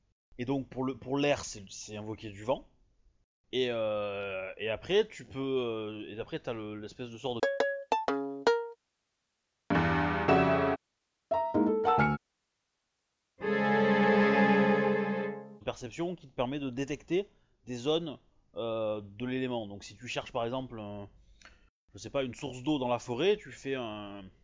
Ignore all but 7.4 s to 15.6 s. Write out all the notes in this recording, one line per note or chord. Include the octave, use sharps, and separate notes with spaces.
C#5
C#5
A5
C#3
A#4
E2 G2
F2 C#3 G3 F#4 E5 E7
E5 A#5
G#3 A#3 D#4 E4 A#4
A4
A#4 F#5 A5 E6
D2 G#5 F6 C#7
C#3 G3 G#3 G#4 A4 C5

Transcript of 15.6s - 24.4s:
perception qui te permet de détecter des zones euh, de l'élément. Donc si tu cherches par exemple un- je sais pas une source d'eau dans la forêt, tu fais un,